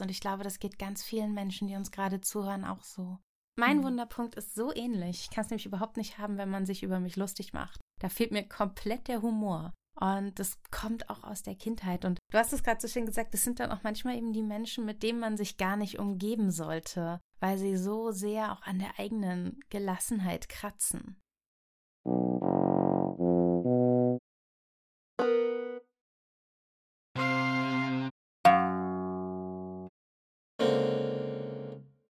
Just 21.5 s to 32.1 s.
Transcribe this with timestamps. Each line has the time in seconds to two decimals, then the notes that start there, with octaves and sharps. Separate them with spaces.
22.06 B1
22.41 F#1
23.19 F2
23.65 B2
25.19 B3 A#4
27.16 C3 F5 C6
28.45 F#2 F5
30.60 C#2 D3 A#3 C4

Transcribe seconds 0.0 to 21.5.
Und ich glaube, das geht ganz vielen Menschen, die uns gerade zuhören, auch so. Mein mhm. Wunderpunkt ist so ähnlich. Ich kann es nämlich überhaupt nicht haben, wenn man sich über mich lustig macht. Da fehlt mir komplett der Humor. Und das kommt auch aus der Kindheit. Und du hast es gerade so schön gesagt, das sind dann auch manchmal eben die Menschen, mit denen man sich gar nicht umgeben sollte, weil sie so sehr auch an der eigenen Gelassenheit kratzen.